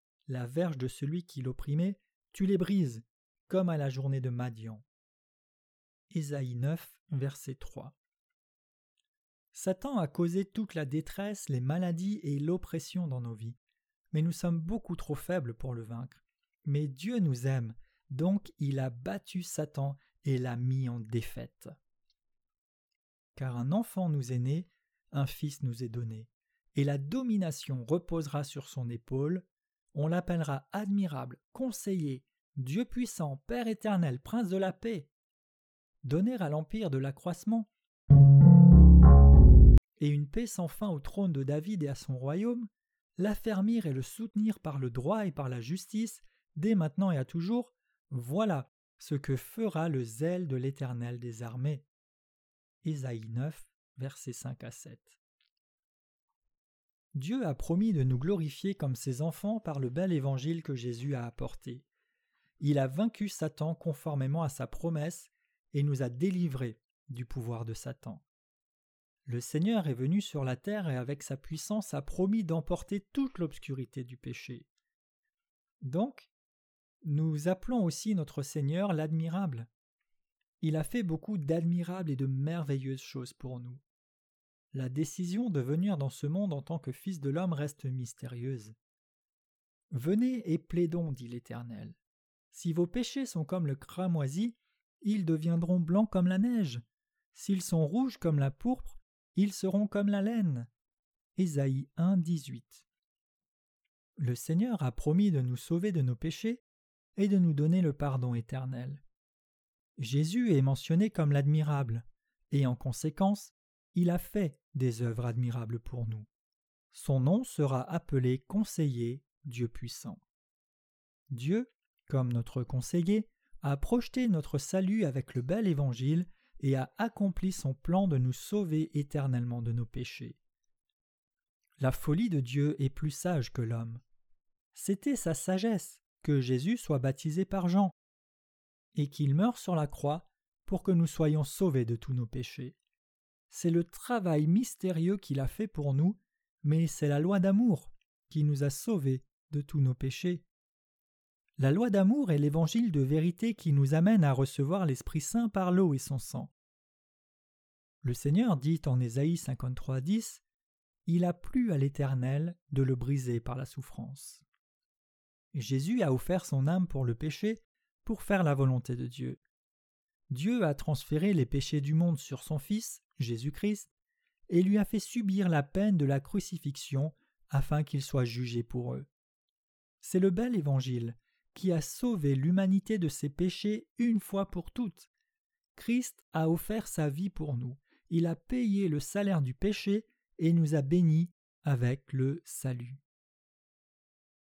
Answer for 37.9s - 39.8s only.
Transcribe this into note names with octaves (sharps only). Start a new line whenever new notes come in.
C#3
F3
C#2
C#2
G#1